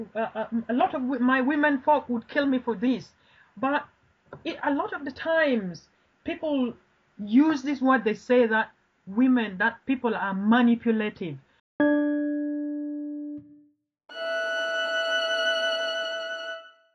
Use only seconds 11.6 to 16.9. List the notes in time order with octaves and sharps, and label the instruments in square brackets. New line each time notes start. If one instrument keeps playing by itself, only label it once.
[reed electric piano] D4 G#6
[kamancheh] E5 F#6